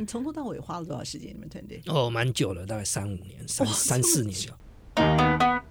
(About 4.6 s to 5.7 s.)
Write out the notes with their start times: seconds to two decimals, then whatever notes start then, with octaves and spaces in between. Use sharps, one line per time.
4.97 D#2 D#3 A#3 D#4
5.18 B3
5.40 B3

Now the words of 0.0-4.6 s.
你从头到尾花了多少时间？你们团队？哦，蛮久了，大概三五年、三三四年。